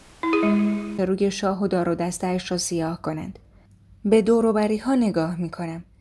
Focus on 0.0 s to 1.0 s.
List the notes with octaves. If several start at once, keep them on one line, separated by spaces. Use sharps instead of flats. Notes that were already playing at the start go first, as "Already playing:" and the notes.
E4
G#4
G#3